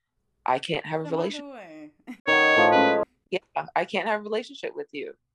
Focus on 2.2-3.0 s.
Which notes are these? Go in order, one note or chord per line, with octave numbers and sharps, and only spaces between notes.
D#3 C#5 F#5
A2 F3
G#3 C#4 B4